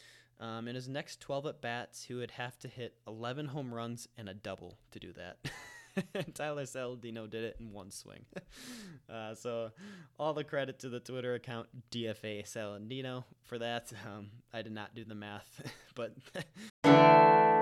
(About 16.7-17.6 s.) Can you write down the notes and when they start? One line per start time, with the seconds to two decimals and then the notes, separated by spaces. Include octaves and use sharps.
16.84 D3 E3 A3 D4